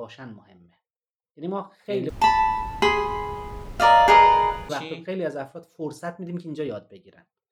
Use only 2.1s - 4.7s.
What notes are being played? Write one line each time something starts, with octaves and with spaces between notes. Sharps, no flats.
A5 B5
G#4 B5 C6
A#4 D5 D#5 F5
G#4 A#4 B4 D#5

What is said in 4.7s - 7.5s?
یعنی وقت؟ خیلی از افراد فرصت میدیم که اینجا یاد بگیرن.